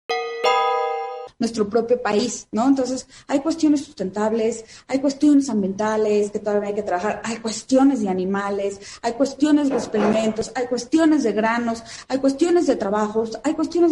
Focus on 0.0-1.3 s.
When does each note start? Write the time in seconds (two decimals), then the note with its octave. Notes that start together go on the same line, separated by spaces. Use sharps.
0.10 A#4 F#5
0.44 A#4 B4 D#5 G5 B5 D#6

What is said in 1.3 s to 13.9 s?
Nuestro propio país, ¿no? Entonces, hay cuestiones sustentables, hay cuestiones ambientales que todavía hay que trabajar, hay cuestiones de animales, hay cuestiones de experimentos, hay cuestiones de granos, hay cuestiones de trabajos, hay cuestiones